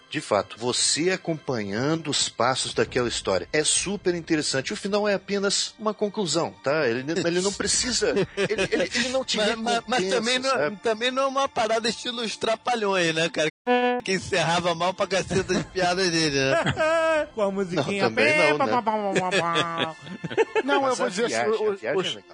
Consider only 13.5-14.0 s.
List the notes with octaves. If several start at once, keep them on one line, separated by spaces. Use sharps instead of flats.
B3